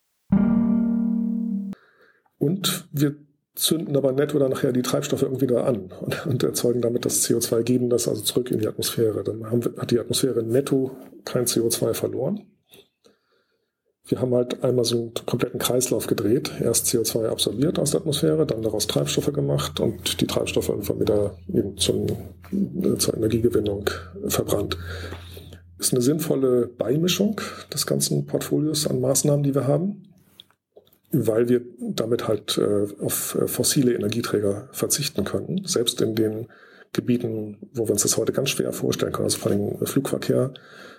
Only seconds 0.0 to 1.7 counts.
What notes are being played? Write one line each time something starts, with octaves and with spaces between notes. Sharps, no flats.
G3 A#3